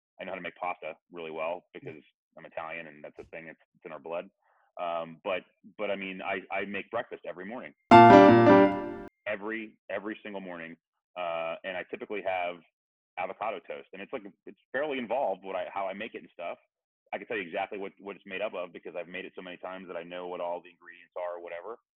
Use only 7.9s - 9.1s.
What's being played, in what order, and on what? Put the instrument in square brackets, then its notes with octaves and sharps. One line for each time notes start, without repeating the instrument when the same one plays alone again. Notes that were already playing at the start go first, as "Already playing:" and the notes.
[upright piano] A#2 F5 A5
G3 D4
A#2
G3 D4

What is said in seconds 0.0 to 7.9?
I know how to make pasta really well because I'm Italian and that's a thing. It's, it's in our blood. Um, but but I mean, I, I make breakfast every morning,